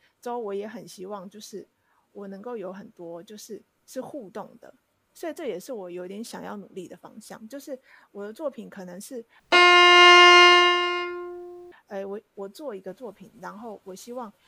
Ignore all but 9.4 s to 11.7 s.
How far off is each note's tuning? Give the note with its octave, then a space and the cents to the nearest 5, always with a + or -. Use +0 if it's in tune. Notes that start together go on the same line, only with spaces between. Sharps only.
F4 +20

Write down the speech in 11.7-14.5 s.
哎，我我做一个作品，然后我希望